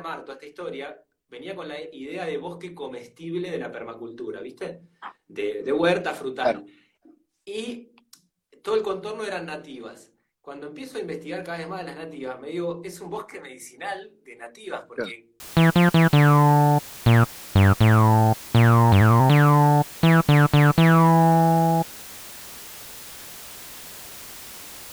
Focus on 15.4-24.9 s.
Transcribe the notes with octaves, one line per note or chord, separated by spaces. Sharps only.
E3
F3
E3
D3
A#2
G2
A2
A#2
G2
A2
A#2
C3
D3
E3
D3
D3
E3